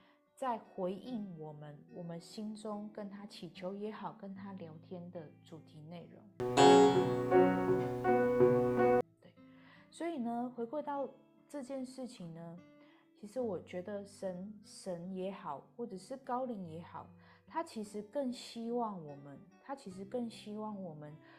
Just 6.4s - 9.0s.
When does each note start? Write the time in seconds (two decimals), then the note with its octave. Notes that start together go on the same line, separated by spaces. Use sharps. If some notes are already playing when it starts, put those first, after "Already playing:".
Already playing: B2
6.57 C#3 F#3 C#4 F#4
6.95 B2
7.31 F#3 C#4 F#4
7.68 B2
8.04 B3 F#4
8.40 B2
8.77 B3 F#4